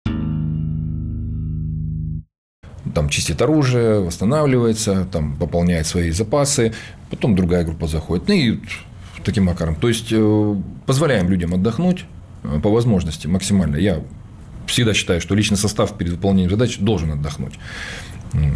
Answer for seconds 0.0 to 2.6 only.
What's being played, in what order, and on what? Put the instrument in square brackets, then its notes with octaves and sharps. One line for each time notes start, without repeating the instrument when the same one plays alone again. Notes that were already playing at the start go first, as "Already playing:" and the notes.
[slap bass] G#1 D#2